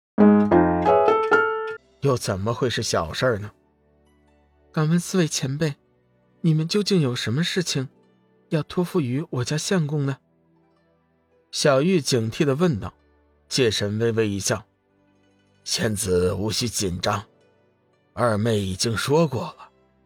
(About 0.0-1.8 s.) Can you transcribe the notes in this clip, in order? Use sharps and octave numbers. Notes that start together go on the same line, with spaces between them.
G#2 G#3
F2 F3 D#4 F4
G#4 B4 C#5 E5
A4
A4 F6